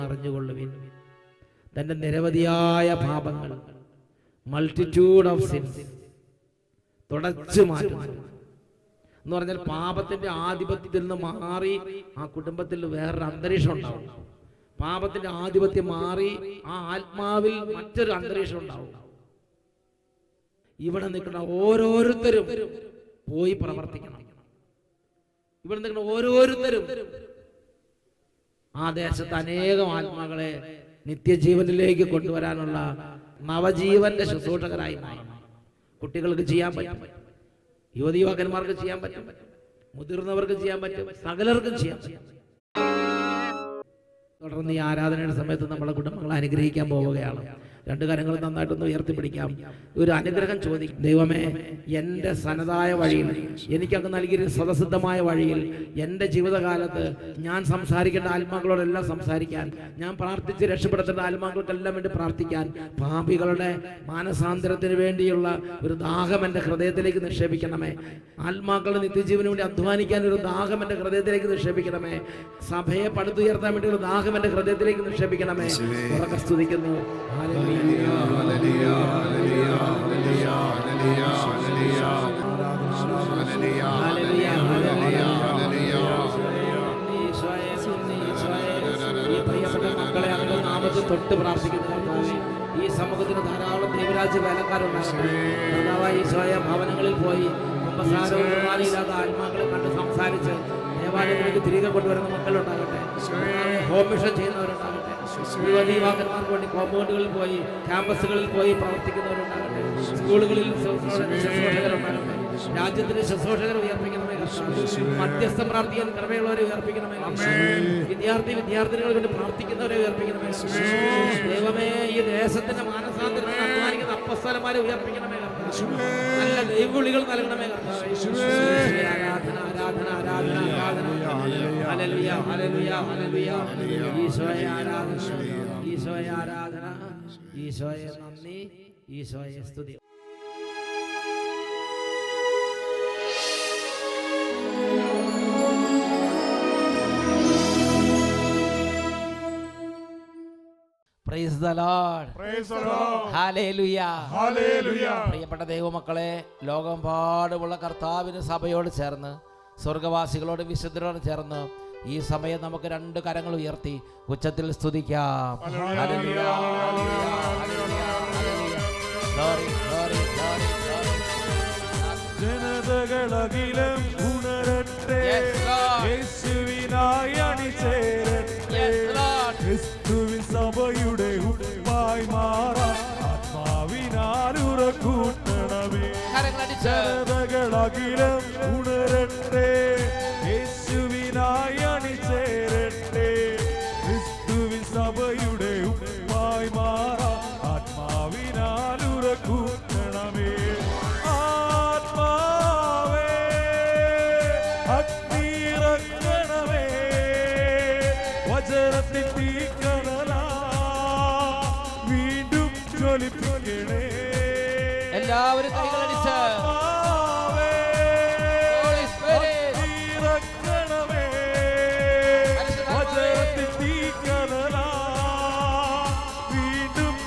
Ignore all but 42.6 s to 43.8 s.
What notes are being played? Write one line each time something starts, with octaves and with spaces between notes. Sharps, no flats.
G2 G#3 A#3 C#4 E6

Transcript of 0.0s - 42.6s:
അറിഞ്ഞുകൊള്ളുവിൻ. തന്റെ നിരവധിയായ പാപങ്ങൾ മൾട്ടിറ്റ്യൂഡ് ഓഫ് സിൻസ് തുടച്ചു മാറ്റുന്നു. എന്ന് പറഞ്ഞാൽ പാപത്തിന്റെ ആധിപത്യത്തിൽ നിന്ന് മാറി ആ കുടുംബത്തിൽ വേറൊരു അന്തരീക്ഷം ഉണ്ടാവും. പാപത്തിന്റെ ആധിപത്യം മാറി ആ ആത്മാവിൽ മറ്റൊരു അന്തരീക്ഷം ഉണ്ടാവും. ഇവിടെ നിൽക്കുന്ന ഓരോരുത്തരും പോയി പ്രവർത്തിക്കണം. ഇവിടെ നിൽക്കുന്ന ഓരോരുത്തരും ആ ദേശത്ത് അനേകം ആത്മാക്കളെ നിത്യജീവനിലേക്ക് കൊണ്ടുവരാനുള്ള നവജീവന്റെ ശുശ്രൂഷകരായി കുട്ടികൾക്ക് ചെയ്യാൻ പറ്റും. യുവതി യുവാക്കന്മാർക്ക് ചെയ്യാൻ പറ്റും. മുതിർന്നവർക്ക് ചെയ്യാൻ പറ്റും. സകലർക്കും ചെയ്യാൻ